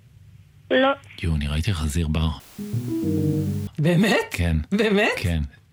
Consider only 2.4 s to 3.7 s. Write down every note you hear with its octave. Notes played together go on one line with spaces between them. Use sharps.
G#3
B2
E4
G2 D#3
D3
G2
G#3